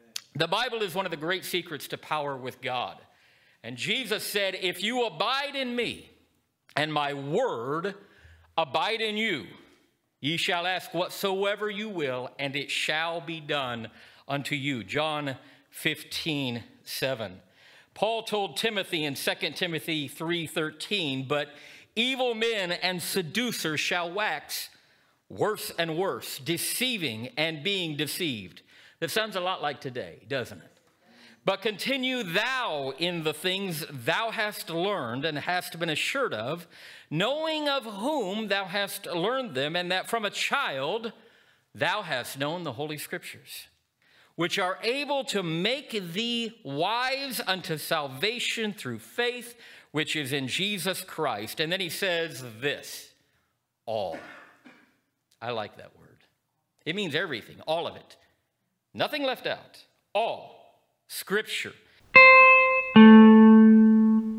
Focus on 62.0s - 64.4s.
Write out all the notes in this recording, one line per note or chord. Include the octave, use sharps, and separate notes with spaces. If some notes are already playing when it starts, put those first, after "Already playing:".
C5
A3